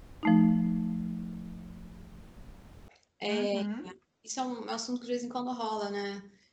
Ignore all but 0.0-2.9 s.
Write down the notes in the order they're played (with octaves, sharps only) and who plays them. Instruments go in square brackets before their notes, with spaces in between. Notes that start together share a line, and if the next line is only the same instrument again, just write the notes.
[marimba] F3 A3 D#4